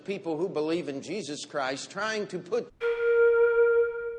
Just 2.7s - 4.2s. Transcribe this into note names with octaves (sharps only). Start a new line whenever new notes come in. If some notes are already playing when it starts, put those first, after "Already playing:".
A#4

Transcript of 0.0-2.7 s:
people who believe in Jesus Christ, trying to put